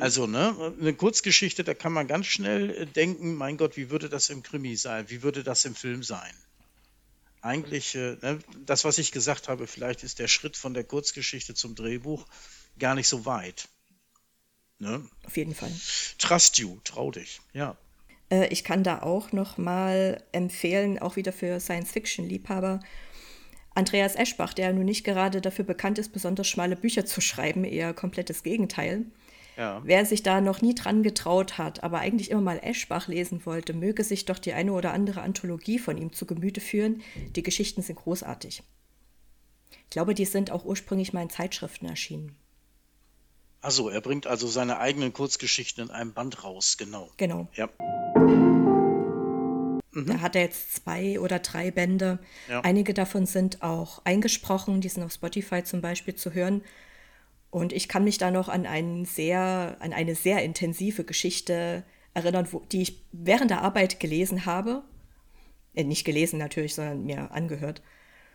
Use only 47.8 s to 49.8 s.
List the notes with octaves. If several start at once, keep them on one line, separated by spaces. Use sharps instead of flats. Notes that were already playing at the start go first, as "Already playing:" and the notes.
Already playing: F5
C3 E3 A3 A#4
F4
G4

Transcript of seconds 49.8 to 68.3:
Mhm. Da hat er jetzt zwei oder drei Bände. Ja. Einige davon sind auch eingesprochen, die sind auf Spotify zum Beispiel zu hören. Und ich kann mich da noch an, einen sehr, an eine sehr intensive Geschichte erinnern, wo, die ich während der Arbeit gelesen habe. Äh, nicht gelesen natürlich, sondern mir angehört.